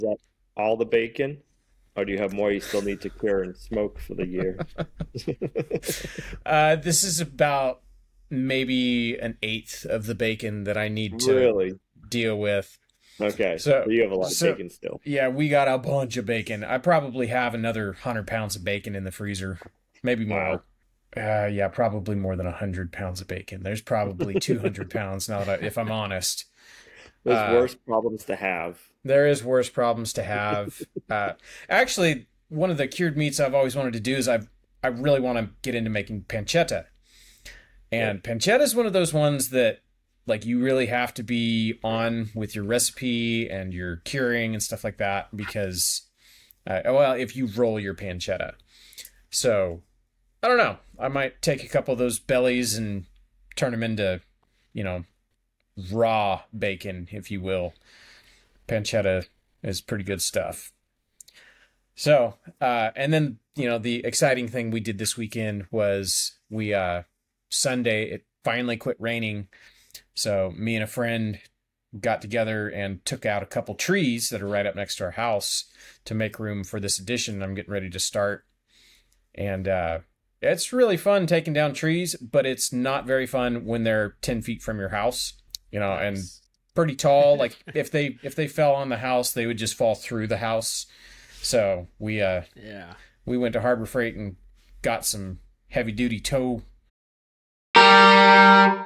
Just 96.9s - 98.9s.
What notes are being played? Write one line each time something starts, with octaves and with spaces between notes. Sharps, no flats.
G3 G4 A#4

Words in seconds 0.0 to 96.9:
that all the bacon, or do you have more you still need to cure and smoke for the year? Uh, this is about maybe an eighth of the bacon that I need to really? deal with. Okay. So- So, you have a lot of bacon still. Yeah, we got a bunch of bacon. I probably have another hundred pounds of bacon in the freezer, maybe more. Uh, yeah, probably more than hundred pounds of bacon. There's probably two hundred pounds now that I, if I'm honest. There's Uh, worse problems to have. There is worse problems to have. uh, actually, one of the cured meats I've always wanted to do is I I really want to get into making pancetta, and pancetta is one of those ones that like you really have to be on with your recipe and your curing and stuff like that because uh, well if you roll your pancetta, so I don't know I might take a couple of those bellies and turn them into you know raw bacon if you will. Pancetta is pretty good stuff. So, uh, and then you know the exciting thing we did this weekend was we uh, Sunday it finally quit raining, so me and a friend got together and took out a couple trees that are right up next to our house to make room for this addition I'm getting ready to start, and uh, it's really fun taking down trees, but it's not very fun when they're ten feet from your house, you know, and pretty tall. Like if they if they fell on the house, they would just fall through the house. So we uh yeah. we went to Harbor Freight and got some heavy duty tow